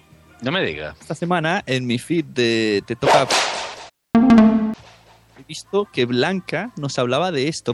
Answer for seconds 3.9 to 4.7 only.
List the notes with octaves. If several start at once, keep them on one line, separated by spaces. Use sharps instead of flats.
A#3
C4
A#3
A3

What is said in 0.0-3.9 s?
No me diga. Esta semana en mi feed de Te Toca